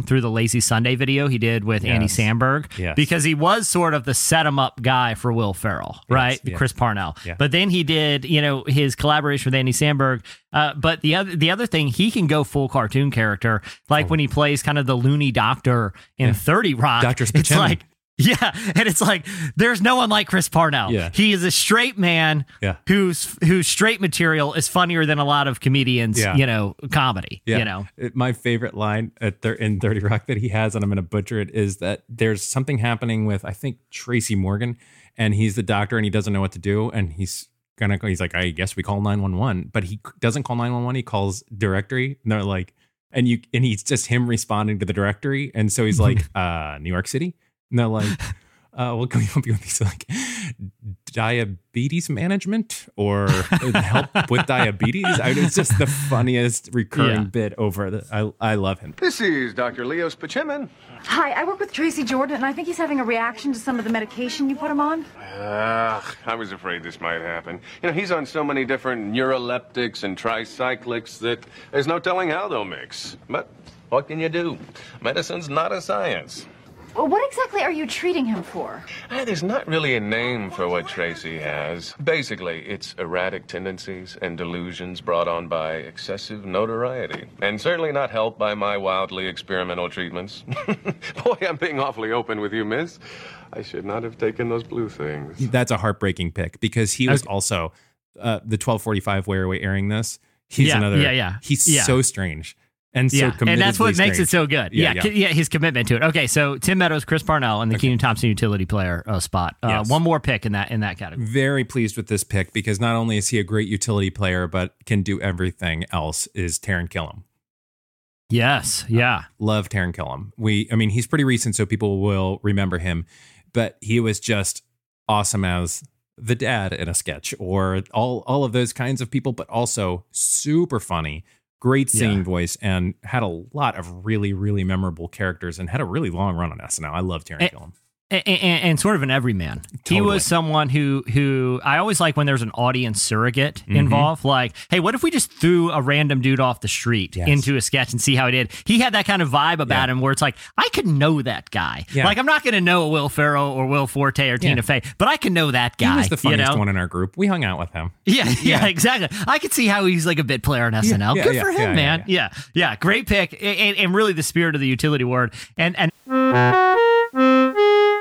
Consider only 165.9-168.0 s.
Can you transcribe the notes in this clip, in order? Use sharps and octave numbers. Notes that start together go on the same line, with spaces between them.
C4
B2
F#4
A#4
C4
G#4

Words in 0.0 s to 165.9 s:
through the Lazy Sunday video he did with Andy Yes. Samberg Yes. because he was sort of the set him up guy for Will Ferrell, right? yeah. Chris Parnell. Yeah. But then he did, you know, his collaboration with Andy Samberg. Uh, but the other the other thing, he can go full cartoon character, like Oh. when he plays kind of the loony doctor in Thirty Rock. Dr. It's like. Yeah, and it's like there's no one like Chris Parnell. Yeah. He is a straight man Yeah. whose whose straight material is funnier than a lot of comedians, Yeah. you know, comedy. Yeah. You know. It- my favorite line at thir- in 30 Rock that he has, and I'm going to butcher it, is that there's something happening with, I think, Tracy Morgan, and he's the doctor and he doesn't know what to do. And he's going to, he's like, I guess we call 911, but he doesn't call 911. He calls directory. And they're like, and you, and he's just him responding to the directory. And so he's like, uh, New York City. And they're like, uh, what can we help you with? He's like, diabetes management or help with diabetes. I mean, it's just the funniest recurring Yeah. bit over the. I, I love him. This is Dr. Leo Spaceman. Hi, I work with Tracy Jordan, and I think he's having a reaction to some of the medication you put him on. Ugh, I was afraid this might happen. You know, he's on so many different neuroleptics and tricyclics that there's no telling how they'll mix. But what can you do? Medicine's not a science. Well, what exactly are you treating him for? Eh, There's not really a name for what Tracy has. Basically, it's erratic tendencies and delusions brought on by excessive notoriety. And certainly not helped by my wildly experimental treatments. Boy, I'm being awfully open with you, miss. I should not have taken those blue things. That's a heartbreaking pick because he was also uh, the 1245 where are we airing this. He's Yeah, another. yeah, yeah. He's Yeah. so strange and so yeah, and that's what makes it so good. Yeah, Yeah, yeah. yeah, his commitment to it. Okay, so Tim Meadows, Chris Parnell, and the Kenan Thompson utility player uh, spot. Uh, Yes. One more pick in that in that category. Very pleased with this pick because not only is he a great utility player, but can do everything else. Is Taran Killam. Yes, yeah, love Taran Killam. We, I mean, he's pretty recent, so people will remember him, but he was just awesome as the dad in a sketch or all all of those kinds of people, but also super funny, great singing Yeah. voice, and had a lot of really, really memorable characters and had a really long run on SNL. I love Taran Eh, Killam. And, and, and sort of an everyman. He was someone who who I always like when there's an audience surrogate Mm-hmm. involved. Like, hey, what if we just threw a random dude off the street Yes. into a sketch and see how he did? He had that kind of vibe about Yeah. him where it's like I could know that guy. Yeah. Like I'm not going to know Will Ferrell or Will Forte or Tina Fey, but I can know that guy. He was the funniest you know? one in our group. We hung out with him. Yeah, yeah, exactly. I could see how he's like a bit player on SNL. yeah, Good yeah, for him, yeah, yeah, man. Yeah, yeah, great pick, and, and really the spirit of the utility word, and and